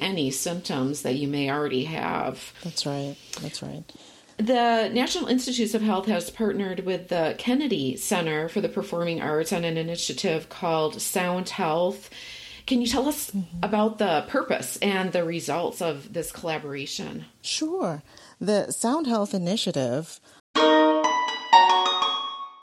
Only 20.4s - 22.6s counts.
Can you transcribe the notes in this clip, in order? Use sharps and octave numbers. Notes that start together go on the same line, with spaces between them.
D#4 A#4 D#5 C#6
B5
B5
F#4 C#5 A#5
C#6
D#6
C#6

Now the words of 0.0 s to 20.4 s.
any symptoms that you may already have. That's right. That's right. The National Institutes of Health has partnered with the Kennedy Center for the Performing Arts on an initiative called Sound Health. Can you tell us mm-hmm. about the purpose and the results of this collaboration? Sure. The Sound Health Initiative